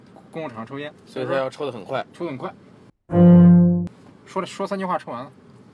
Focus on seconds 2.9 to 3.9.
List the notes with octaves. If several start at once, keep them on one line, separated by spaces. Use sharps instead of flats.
G2 F3